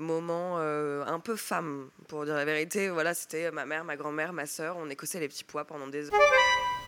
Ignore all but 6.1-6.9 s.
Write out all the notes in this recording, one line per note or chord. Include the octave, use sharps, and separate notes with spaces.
G#4
D5
D6
C5
B5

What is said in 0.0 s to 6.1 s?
moments euh, un peu femme, pour dire la vérité. Voilà, c'était ma mère, ma grand-mère, ma sœur, on écossait les petits pois pendant des